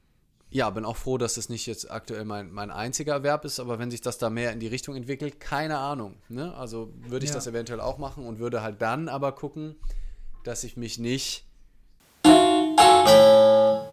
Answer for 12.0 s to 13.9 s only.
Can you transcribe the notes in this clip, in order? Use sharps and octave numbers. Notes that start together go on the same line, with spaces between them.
D#4 F4 F#4 E5
F4 F#4 A4 G#5
A2 G5 B5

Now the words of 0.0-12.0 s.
ja, bin auch froh, dass es nicht jetzt aktuell mein, mein einziger Erwerb ist, aber wenn sich das da mehr in die Richtung entwickelt, keine Ahnung. Ne? Also würde ich Ja. das eventuell auch machen und würde halt dann aber gucken, dass ich mich nicht